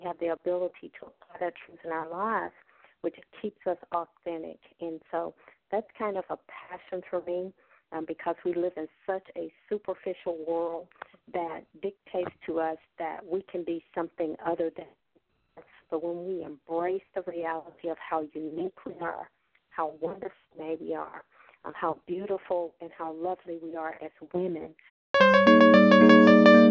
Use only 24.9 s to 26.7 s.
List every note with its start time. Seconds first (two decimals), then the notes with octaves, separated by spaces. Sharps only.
25.14 C#5
25.20 G3 C5
25.34 C#5
25.47 A#3 D#4 G#4 C#5
25.61 C#5
25.74 G3 D5
25.91 C#5
26.01 A#3 D#4 G#4
26.09 C#5
26.27 G3 D5
26.46 D5
26.54 A#3